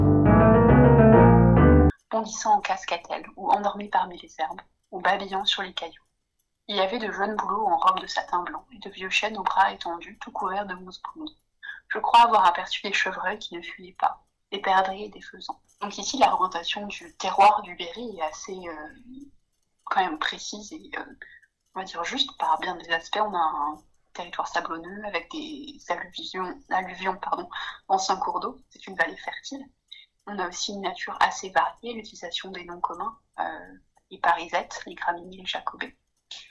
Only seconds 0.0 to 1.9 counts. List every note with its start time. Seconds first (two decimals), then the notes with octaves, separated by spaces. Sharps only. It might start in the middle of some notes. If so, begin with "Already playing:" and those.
Already playing: G1 G2 D3 A3
0.26 B1 A2 E3 G#3
0.40 A3
0.54 A#3
0.68 C#2 B2 G#3 B3
0.84 A#3
0.98 A3
1.12 A#1 A#2 F3 G#3 A#3
1.57 D#2 D3 G3 B3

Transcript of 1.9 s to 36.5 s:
bondissant en cascatelle ou endormi parmi les herbes, ou babillant sur les cailloux. Il y avait de jeunes bouleaux en robe de satin blanc et de vieux chênes aux bras étendus, tout couverts de mousse blonde. Je crois avoir aperçu des chevreuils qui ne fuyaient pas, des et des faisans. Donc ici, la représentation du terroir du Berry est assez euh, quand même précise et euh, on va dire juste par bien des aspects. On a un territoire sablonneux avec des alluvions, alluvions pardon, anciens cours d'eau. C'est une vallée fertile. On a aussi une nature assez variée, l'utilisation des noms communs, euh, les parisettes, les graminées, les jacobées.